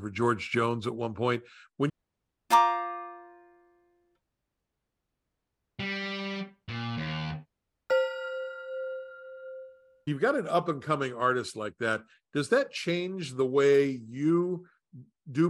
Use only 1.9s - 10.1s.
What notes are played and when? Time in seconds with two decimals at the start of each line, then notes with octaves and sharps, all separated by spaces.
2.50 F4 C5 A#5 D6
5.79 G3
6.69 A#2
6.97 D#2
7.90 C5 F6